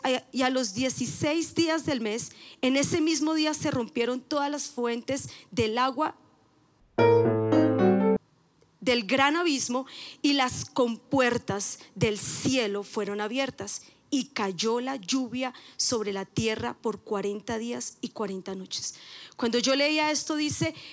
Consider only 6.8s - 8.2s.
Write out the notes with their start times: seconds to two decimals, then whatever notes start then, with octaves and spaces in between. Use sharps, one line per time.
6.98 A2 A#4
7.25 A2
7.52 C4 D#4
7.78 G3 F#4
8.00 A4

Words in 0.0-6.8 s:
y a los 16 días del mes, en ese mismo día se rompieron todas las fuentes del agua